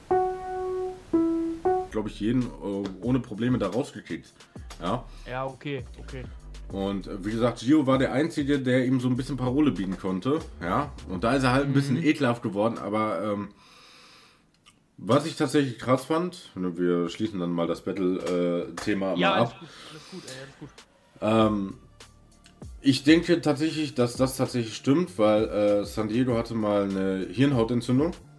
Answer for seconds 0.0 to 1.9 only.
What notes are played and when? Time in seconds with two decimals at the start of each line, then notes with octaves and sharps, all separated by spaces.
0.11 F#4
1.13 E4
1.65 F#4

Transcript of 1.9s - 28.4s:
glaube ich, jeden äh, ohne Probleme da rausgekickt. Ja. Ja, okay, okay. Und äh, wie gesagt, Gio war der Einzige, der ihm so ein bisschen Parole bieten konnte. Ja. Und da ist er halt ein bisschen ekelhaft geworden, aber ähm, was ich tatsächlich krass fand, ne, wir schließen dann mal das Battle-Thema Ja, mal alles ab. gut, alles gut, ey, alles gut. Ähm, ich denke tatsächlich, dass das tatsächlich stimmt, weil äh, San Diego hatte mal eine Hirnhautentzündung.